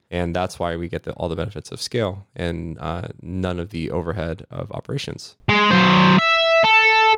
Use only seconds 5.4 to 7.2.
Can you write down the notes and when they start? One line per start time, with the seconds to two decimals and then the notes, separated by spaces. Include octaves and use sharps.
5.49 G#3
5.71 F#3 C5
6.19 E5
6.64 A4